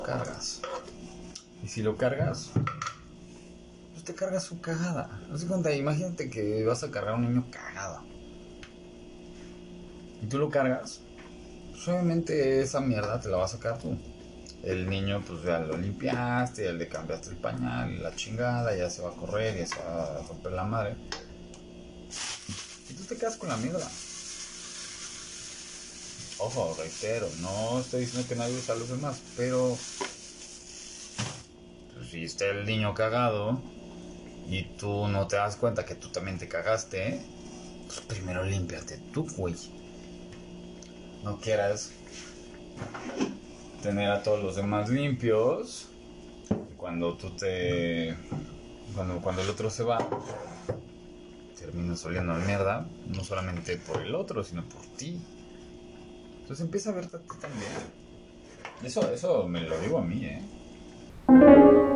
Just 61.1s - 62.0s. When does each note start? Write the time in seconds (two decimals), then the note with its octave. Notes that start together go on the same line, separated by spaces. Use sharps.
61.29 C4
61.35 C5
61.41 D4
61.48 C#4
61.54 G#4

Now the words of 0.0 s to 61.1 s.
cargas. Y si lo cargas, pues te cargas su cagada. No sé cuenta, imagínate que vas a cargar a un niño cagado. Y tú lo cargas, pues obviamente esa mierda te la vas a sacar tú. El niño, pues ya lo limpiaste, ya le cambiaste el pañal, la chingada, ya se va a correr, ya se va a romper la madre. Y tú te quedas con la mierda. Ojo, reitero, no estoy diciendo que nadie usa a los demás, pero pues, si está el niño cagado y tú no te das cuenta que tú también te cagaste, pues primero límpiate tú, güey. No quieras tener a todos los demás limpios cuando tú te cuando, cuando el otro se va terminas oliendo a mierda no solamente por el otro sino por ti entonces empieza a verte a ti también. Eso, eso me lo digo a mí, ¿eh?